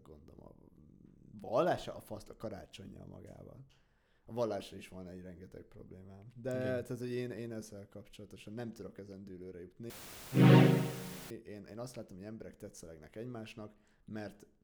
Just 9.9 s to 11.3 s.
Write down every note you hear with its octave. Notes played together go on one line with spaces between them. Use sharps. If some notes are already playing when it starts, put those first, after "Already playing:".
C3 D#3 F#3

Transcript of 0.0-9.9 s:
gondom. A vallása a faszt a karácsonyjal magával. A vallásra is van egy rengeteg problémám. De Igen. tehát, hogy én, én ezzel kapcsolatosan nem tudok ezen dűlőre jutni.